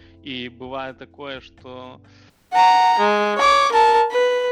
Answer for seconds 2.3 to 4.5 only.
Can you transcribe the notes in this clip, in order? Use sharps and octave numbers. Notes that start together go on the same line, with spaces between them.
F#5 A#5
G#3
C#5 D6
A#4 A5
B4